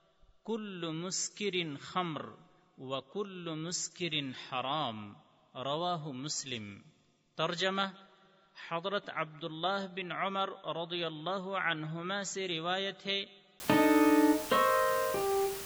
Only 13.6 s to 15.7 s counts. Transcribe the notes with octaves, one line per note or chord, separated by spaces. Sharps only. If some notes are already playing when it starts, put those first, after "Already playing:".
D4 D#4 A4 D#5
A#4 C5 D#5 C#6 E6
G4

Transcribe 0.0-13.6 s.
كل مسكر خمر وكل مسكر حرام. رواه مسلم. ترجمہ حضرت عبداللہ بن عمر رضی اللہ عنہما سے روایت ہے